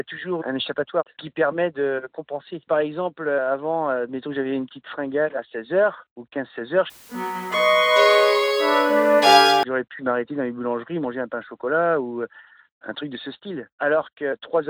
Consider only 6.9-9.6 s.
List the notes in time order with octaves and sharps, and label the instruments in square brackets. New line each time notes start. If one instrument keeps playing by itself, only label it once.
[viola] F#3 B3
[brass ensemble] B4 D#5 [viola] C6 C#6
[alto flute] G#4 [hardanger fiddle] C#5
[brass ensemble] D4 B4 [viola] E5
[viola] A3 [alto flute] D5
[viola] D3 G4 [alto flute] A4 [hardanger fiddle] F5 G#5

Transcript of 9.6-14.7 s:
j'aurais pu m'arrêter dans les boulangeries, manger un pain au chocolat ou euh, un truc de ce style. Alors que trois